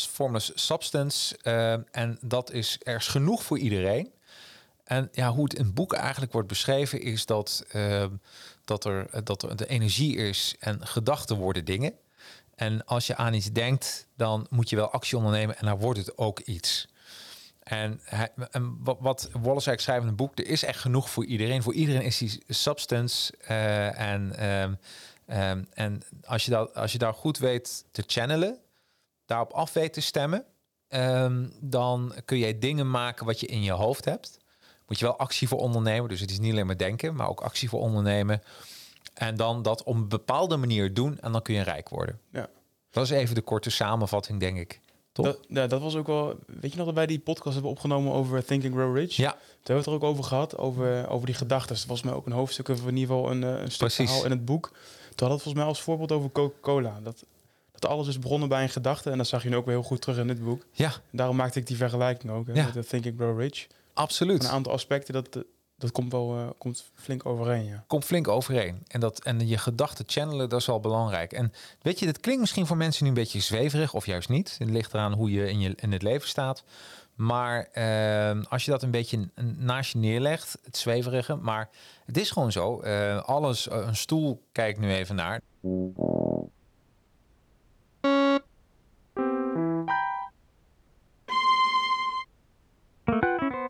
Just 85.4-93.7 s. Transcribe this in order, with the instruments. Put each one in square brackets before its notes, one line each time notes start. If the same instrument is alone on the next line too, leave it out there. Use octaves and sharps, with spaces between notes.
[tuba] F#2
E1
[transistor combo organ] C#4
[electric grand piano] B3 C4 G4
E3 E4
G5 A#5 B5 G6
[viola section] C6
[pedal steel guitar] A3 A#3
F4 B4 F#5 G5 F#6
C#4 E4
B3 C5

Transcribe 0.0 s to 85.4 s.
Formless substance. Ehm, en dat is er is genoeg voor iedereen. En ja, hoe het in het boek eigenlijk wordt beschreven, is dat, ehm, dat, er, dat er de energie is en gedachten worden dingen. En als je aan iets denkt, dan moet je wel actie ondernemen en dan wordt het ook iets. En, wat, Wallace eigenlijk schrijft in het boek, er is echt genoeg voor iedereen. Voor iedereen is die substance. eh, en, ehm, ehm, en als je, dat, als je daar goed weet te channelen, daarop af weet te stemmen, dan kun jij dingen maken wat je in je hoofd hebt. Moet je wel actie voor ondernemen. Dus het is niet alleen maar denken, maar ook actie voor ondernemen. En dan dat op een bepaalde manier doen en dan kun je rijk worden. Ja. Dat is even de korte samenvatting, denk ik. Toch? Dat, ja, dat was ook wel. Weet je nog dat wij die podcast hebben opgenomen over Think and Grow Rich? Ja, Toen hebben we het er ook over gehad, over, over die gedachten. Dat was mij ook een hoofdstuk, of in ieder geval een, eh, een stuk Precies. verhaal in het boek. Toen had het volgens mij als voorbeeld over Coca-Cola. Dat dat alles is begonnen bij een gedachte. En dat zag je nu ook weer heel goed terug in dit boek. Ja, En daarom maakte ik die vergelijking ook hè, Ja. met de Think and Grow Rich. Absoluut. Een aantal aspecten, dat, dat komt wel eh, komt flink overeen, ja. komt flink overeen. En, dat, en je gedachten channelen, dat is wel belangrijk. En weet je, dit klinkt misschien voor mensen nu een beetje zweverig of juist niet. Het ligt eraan hoe je in, je, in het leven staat. Maar eh, als je dat een beetje naast je neerlegt, het zweverige. Maar het is gewoon zo. eh, alles, eh, een stoel, kijk nu even naar.